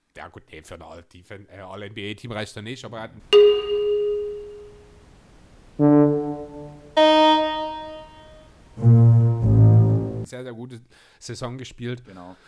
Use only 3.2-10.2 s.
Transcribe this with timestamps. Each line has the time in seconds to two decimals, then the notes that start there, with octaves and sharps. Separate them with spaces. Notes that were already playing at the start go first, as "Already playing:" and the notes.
3.33 G#4
5.80 D3
6.97 D#4
8.81 A#2
9.43 A1